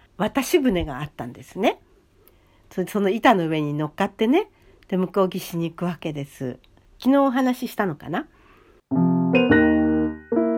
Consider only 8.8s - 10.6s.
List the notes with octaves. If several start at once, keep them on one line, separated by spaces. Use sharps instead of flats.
C3 F3
B3 A#4 C5 D#7 F7
D#2 D#3 A#3 F#6 A#6
A#3 E4